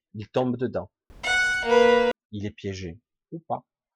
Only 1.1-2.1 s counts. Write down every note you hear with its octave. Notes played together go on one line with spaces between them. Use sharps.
F#5
A#3 B4